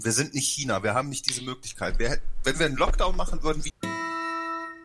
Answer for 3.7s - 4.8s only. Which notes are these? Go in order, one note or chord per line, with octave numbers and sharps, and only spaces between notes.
E4 E6 A#6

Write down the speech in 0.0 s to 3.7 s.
Wir sind nicht China, wir haben nicht diese Möglichkeit. Wir, wenn wir einen Lockdown machen würden wie